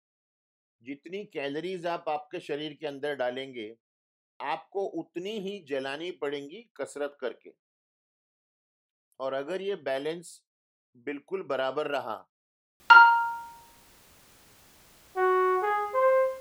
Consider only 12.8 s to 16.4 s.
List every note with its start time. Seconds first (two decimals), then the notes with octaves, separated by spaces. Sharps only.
12.90 A#5 F6
15.17 F#4
15.62 G#4
15.94 C5